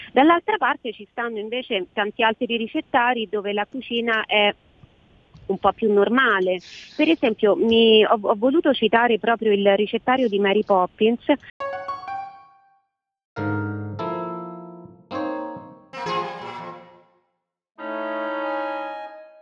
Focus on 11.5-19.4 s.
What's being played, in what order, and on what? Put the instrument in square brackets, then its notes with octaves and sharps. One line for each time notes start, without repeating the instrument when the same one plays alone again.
[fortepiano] C#5
F#5
C#6
G5
[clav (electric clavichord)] G#2 D3 A#4 F5
F3 A#3 E4 A4
A#3 C4 D#4 C5 C#5
[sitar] A#3 C4
A2 F3 G#4
G3
A#2
F2
[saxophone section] A2 C#4 D#4 [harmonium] A3
[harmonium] D#5 G#5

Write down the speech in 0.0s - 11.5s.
Dall'altra parte ci stanno invece tanti altri ricettari dove la cucina è un po' più normale. Per esempio mi, ho, ho, voluto citare proprio il ricettario di Mary Poppins